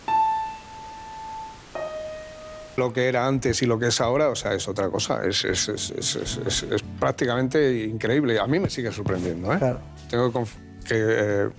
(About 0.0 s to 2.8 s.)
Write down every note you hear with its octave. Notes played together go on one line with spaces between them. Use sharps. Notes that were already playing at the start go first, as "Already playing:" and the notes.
A5
D#5